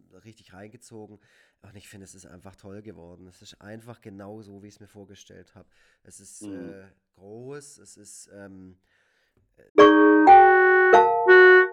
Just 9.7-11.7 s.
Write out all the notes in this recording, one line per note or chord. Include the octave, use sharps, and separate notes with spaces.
D#4 G#4 D5 C#6
F#4 G5
A#4 F5 A5
F#4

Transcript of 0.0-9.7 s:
richtig reingezogen. Und ich finde, es ist einfach toll geworden. Es ist einfach genau so, wie ich es mir vorgestellt habe. Es ist Mhm. äh, groß, es ist, ähm,